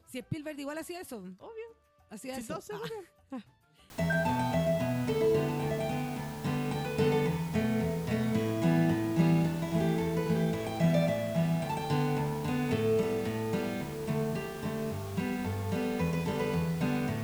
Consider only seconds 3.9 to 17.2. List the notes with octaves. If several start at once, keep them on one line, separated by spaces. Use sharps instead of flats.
E2 E5
G5
B2 B3 A5
G5
E2 E5
E5
B2 B3
D2 A4
E4
D3 B3 G4
A5
D2 G5
E5
G5
D3 B3
D2
D3 G3 B3
D2 G5
B4
D3 G3 B3 A4
A4
E2 B4
B2 A3
E2
B2 A3
A2 E4
E3 G3 B3
A2
E3 G3 B3
E2 D4
E4
E3 A3
G4
E2 A4
B4
E3 A3
G4
A2 E4
G5
E3 G3 B3 E5
D5
A2 E5
E3 G3 B3
D2 G5
A5
G5
D3 B3
D2
D3 B3
A2 A4
G3 B3
A2
G3 B3
D2
D3 A3
D2 G4
D3 A3
G2
G3 B3
G2 A4
G3 B3
E2 B4
B4
D3 G3 B3 A4
B4
E2
D3 G3 B3
A2